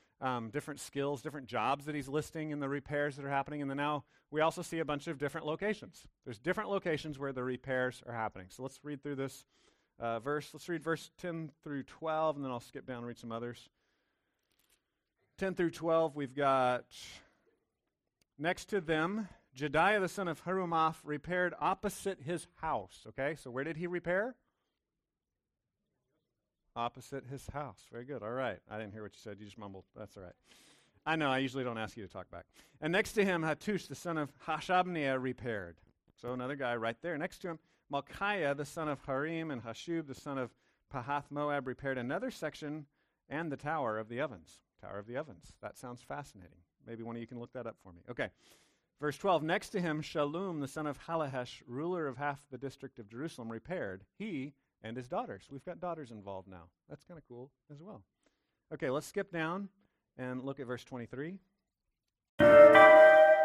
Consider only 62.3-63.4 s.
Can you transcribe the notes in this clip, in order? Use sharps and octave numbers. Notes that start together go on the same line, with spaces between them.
D#4 F4 A4 D5
D#5 G5 B5 D6
G5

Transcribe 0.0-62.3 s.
um, different skills, different jobs that he's listing and the repairs that are happening. And then now we also see a bunch of different locations. There's different locations where the repairs are happening. So let's read through this uh, verse. Let's read verse 10 through 12, and then I'll skip down and read some others. 10 through 12, we've got next to them, Jedaiah the son of Harumaph repaired opposite his house. Okay, so where did he repair? Opposite his house. Very good. All right. I didn't hear what you said. You just mumbled. That's all right. I know. I usually don't ask you to talk back. And next to him, Hattush the son of Hashabneiah repaired. So another guy right there. Next to him, Malchiah the son of Harim and Hasshub the son of Pahath Moab repaired another section and the tower of the ovens. Tower of the ovens. That sounds fascinating. Maybe one of you can look that up for me. Okay. Verse 12 Next to him, Shallum, the son of Hallohesh, ruler of half the district of Jerusalem, repaired, he and his daughters. We've got daughters involved now. That's kind of cool as well. Okay, let's skip down and look at verse 23.